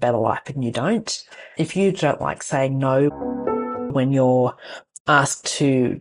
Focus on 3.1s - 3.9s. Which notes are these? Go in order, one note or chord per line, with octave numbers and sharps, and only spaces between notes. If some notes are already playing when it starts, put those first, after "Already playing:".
Already playing: C#2
B3
B3 A4
B3